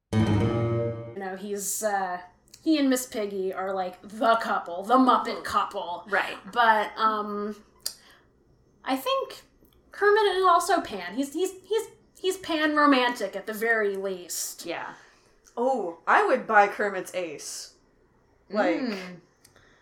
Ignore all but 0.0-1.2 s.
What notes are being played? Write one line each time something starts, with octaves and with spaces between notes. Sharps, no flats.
A2
E2
G#2
F#2
A#2